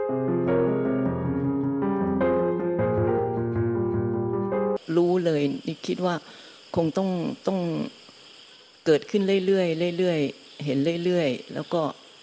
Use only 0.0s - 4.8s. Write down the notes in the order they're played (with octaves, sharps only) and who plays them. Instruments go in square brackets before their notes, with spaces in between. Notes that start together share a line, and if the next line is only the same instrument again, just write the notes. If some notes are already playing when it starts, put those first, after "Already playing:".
Already playing: [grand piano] G#4 C5
C3
F3
C3 A#4 C#5
G#3
C3
F2
C#3
C#3
C#3
G3
F2
F3 G#4 C5
F3
F3
A#2 G#4 C5
A#2
G4 A#4
A#2
A#2
A#2
G3
A#2
G3
G3
G#4 C5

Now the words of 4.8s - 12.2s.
รู้เลยนี่คิดว่าคงต้องต้องเกิดขึ้นเรื่อยๆเรื่อยๆเห็นเรื่อยๆแล้วก็